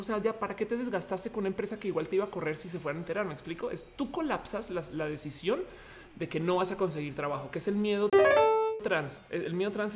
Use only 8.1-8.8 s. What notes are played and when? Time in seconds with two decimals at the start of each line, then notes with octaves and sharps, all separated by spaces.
8.13 G4
8.19 D#5
8.25 C#5
8.31 D5
8.36 A4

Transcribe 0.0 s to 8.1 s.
sea, ya para qué te desgastaste con una empresa que igual te iba a correr si se fuera a enterar. Me explico. Es tú colapsas la, decisión de que no vas a conseguir trabajo, que es el miedo